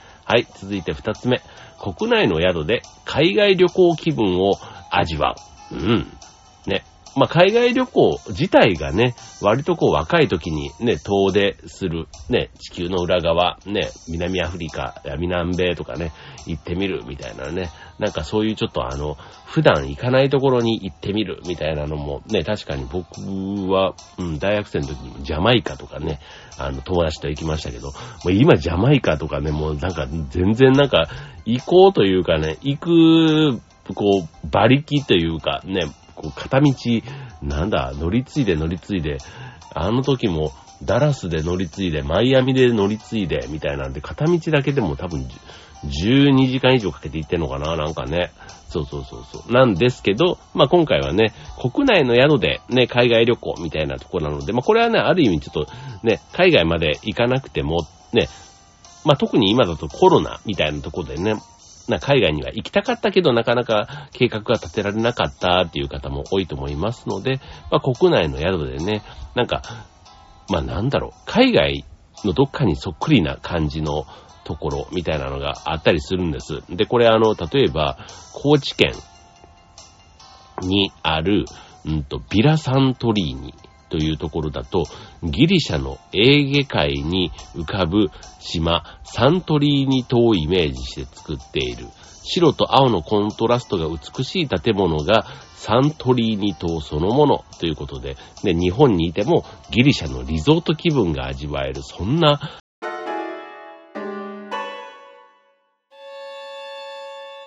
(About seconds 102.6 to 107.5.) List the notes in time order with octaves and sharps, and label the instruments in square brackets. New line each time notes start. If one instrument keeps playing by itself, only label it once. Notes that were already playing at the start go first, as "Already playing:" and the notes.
[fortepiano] F4 A4 D#5 F#5
E4 F#4 G#4 D5 G#5
G#3 D4 G4
B4 C#5 A5 B5 C#6
[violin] C#5 A5